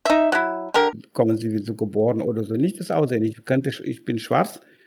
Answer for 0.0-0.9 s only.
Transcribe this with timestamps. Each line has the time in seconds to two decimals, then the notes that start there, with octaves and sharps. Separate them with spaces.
0.05 D#4 E5
0.32 F#3 E4
0.74 D3 G4 A#4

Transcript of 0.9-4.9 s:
kommen Sie so geboren oder so, nicht das Aussehen. Ich, könnte, ich bin schwarz